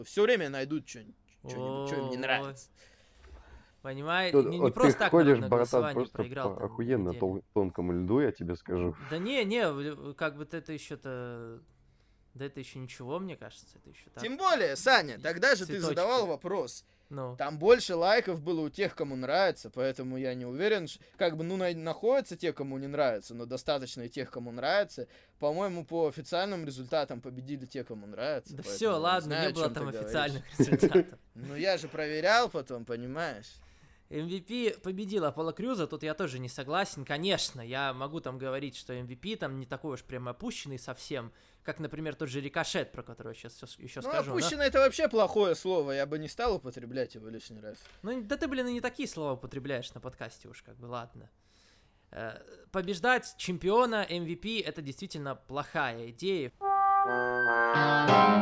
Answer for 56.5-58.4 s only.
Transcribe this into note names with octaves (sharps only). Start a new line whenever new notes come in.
G4
B2 G6
A#2
D3
G#2 G3 G#3 C4 G4 F5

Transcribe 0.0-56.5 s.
Все время найдут что-нибудь, что им не нравится. Понимаете? Не, не просто так ходишь, братан, просто проиграл. По охуенно тон, тонкому льду, я тебе скажу. Да не, не, как бы это еще-то... Да это еще ничего, мне кажется, это еще так. Тем более, Саня, тогда же Цветочки. ты задавал вопрос. Ну. Там больше лайков было у тех, кому нравится, поэтому я не уверен, что, как бы, ну, на, находятся те, кому не нравится, но достаточно и тех, кому нравится. По-моему, по официальным результатам победили те, кому нравится. Да все, ладно, не, знаю, не было там официальных результатов. Ну, я же проверял потом, понимаешь? MVP победил Аполло Крюза, тут я тоже не согласен. Конечно, я могу там говорить, что MVP там не такой уж прям опущенный совсем, как, например, тот же Рикошет, про который я сейчас еще ну, скажу. опущенный но... это вообще плохое слово, я бы не стал употреблять его лишний раз. Ну, да ты, блин, и не такие слова употребляешь на подкасте уж, как бы, ладно. Э, побеждать чемпиона MVP это действительно плохая идея.